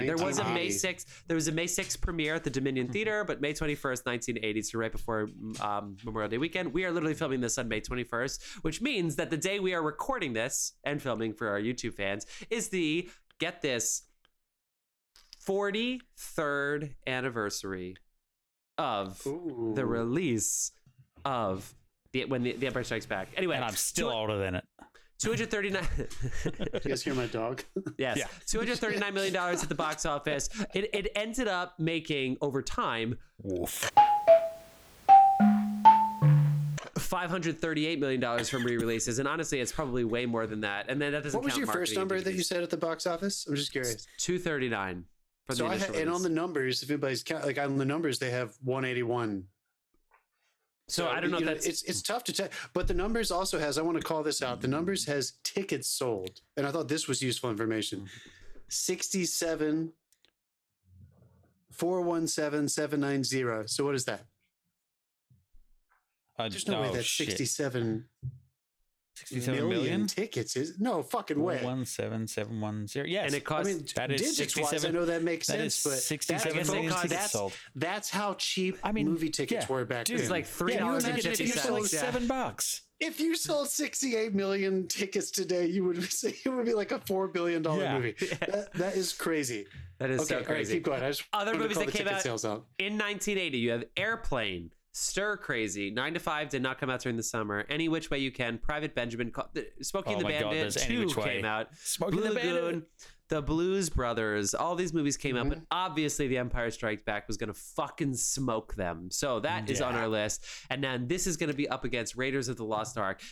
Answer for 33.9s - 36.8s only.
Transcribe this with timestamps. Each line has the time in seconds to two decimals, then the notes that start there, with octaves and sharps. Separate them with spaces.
33.97 G#5
34.28 E5
35.09 G5
35.40 G#3
35.85 A5
36.22 D3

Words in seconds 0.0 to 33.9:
There was a May 1980. 6th. There was a May 6th premiere at the Dominion. Theater, but May 21st, 1980, so right before um, Memorial Day weekend. We are literally filming this on May 21st, which means that the day we are recording this and filming for our YouTube fans is the get this 43rd anniversary of Ooh. the release of The, when the, the Empire Strikes Back. Anyway, and I'm still two- older than it. 239 You guys hear my dog? yes Yeah. 239 million dollars at the box office it, it ended up making over time Woof.